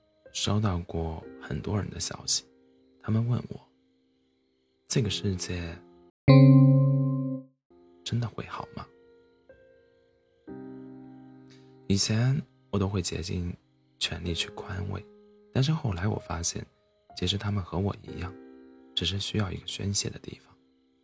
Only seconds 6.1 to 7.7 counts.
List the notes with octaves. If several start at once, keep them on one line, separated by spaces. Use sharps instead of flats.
C#3 C4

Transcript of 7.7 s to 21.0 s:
真的会好吗？”以前我都会竭尽全力去宽慰，但是后来我发现，其实他们和我一样，只是需要一个宣泄的地方。